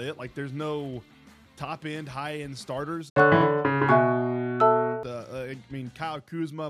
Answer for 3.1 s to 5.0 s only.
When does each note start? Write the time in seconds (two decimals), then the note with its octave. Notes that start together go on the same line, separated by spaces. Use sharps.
3.16 D3 C#5 F#5 C#6 F#6
3.32 E3
3.40 D3
3.65 C#3
3.81 C#3
3.88 B2 E5 G#5 C#6 F#6
4.60 A4 E5 A5 E6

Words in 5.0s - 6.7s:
Uh, I mean, Kyle Kuzma,